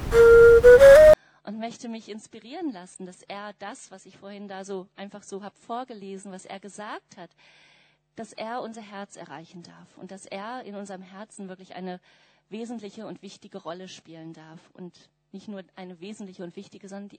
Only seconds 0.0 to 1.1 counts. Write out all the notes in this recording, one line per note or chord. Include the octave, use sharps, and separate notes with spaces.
A#4
B4
C#5
D#5